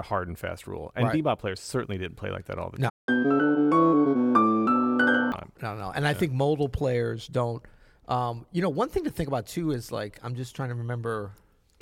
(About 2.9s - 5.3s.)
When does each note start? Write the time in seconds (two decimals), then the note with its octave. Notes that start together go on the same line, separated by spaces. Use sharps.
3.08 B2 G6
3.24 C#3
3.30 E6
3.40 D3 F#6
3.56 D3
3.72 E3 C#6
3.93 D3
4.05 C#3
4.15 B2
4.35 A2 D6
4.67 B2 E6
4.99 F#6
5.07 G6
5.14 F#6